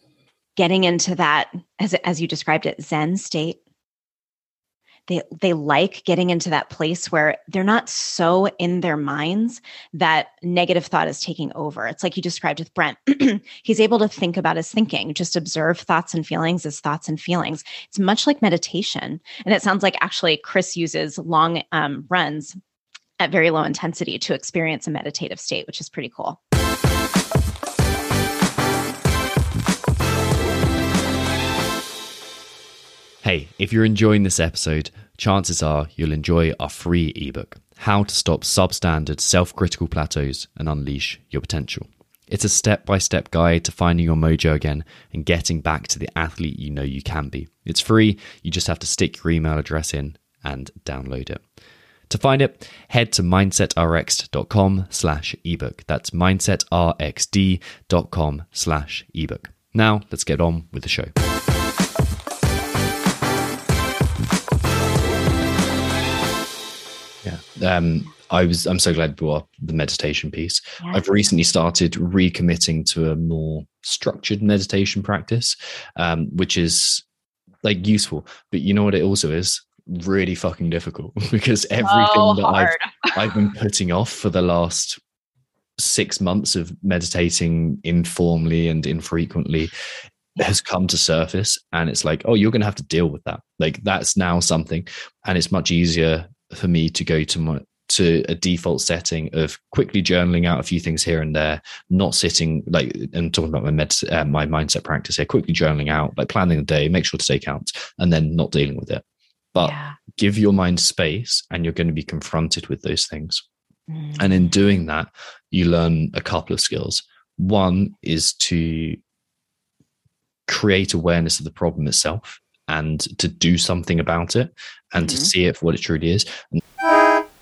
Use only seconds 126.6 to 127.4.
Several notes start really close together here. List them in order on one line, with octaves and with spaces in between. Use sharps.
G5 E4 D#4 G#4